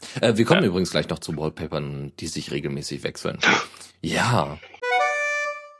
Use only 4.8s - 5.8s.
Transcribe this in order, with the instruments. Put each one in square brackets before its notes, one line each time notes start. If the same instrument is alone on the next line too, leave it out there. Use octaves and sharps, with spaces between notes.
[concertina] B4
F#5
D5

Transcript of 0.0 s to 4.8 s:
Äh, wir kommen ja. übrigens gleich noch zu Wallpapern, die sich regelmäßig wechseln. Ja,